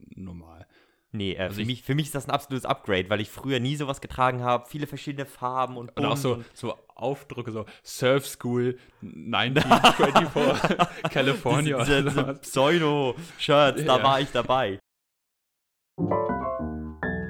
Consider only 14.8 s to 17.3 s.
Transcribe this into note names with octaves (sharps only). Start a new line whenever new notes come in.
G#2 D3 F3 F#3
F4 A4 C#5 D5 B5 C6
C2 F5 B5 F#6
C5 E5 C6 C#6
D#2
B1 E2 A4 G#6 A6